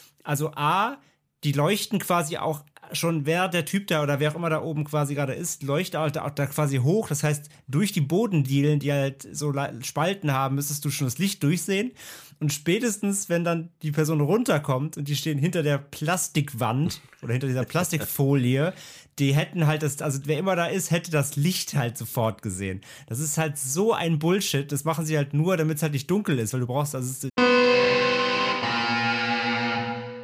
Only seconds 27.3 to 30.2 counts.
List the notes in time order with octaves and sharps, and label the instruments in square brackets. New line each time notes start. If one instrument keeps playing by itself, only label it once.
[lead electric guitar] G3 C5 [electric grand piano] B3
[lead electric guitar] A#2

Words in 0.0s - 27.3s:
Also A, die leuchten quasi auch schon, wer der Typ da oder wer auch immer da oben quasi gerade ist, leuchtet auch da quasi hoch. Das heißt, durch die Bodendielen, die halt so Spalten haben, müsstest du schon das Licht durchsehen. Und spätestens, wenn dann die Person runterkommt und die stehen hinter der Plastikwand oder hinter dieser Plastikfolie, die hätten halt das, also wer immer da ist, hätte das Licht halt sofort gesehen. Das ist halt so ein Bullshit. Das machen sie halt nur, damit es halt nicht dunkel ist, weil du brauchst, also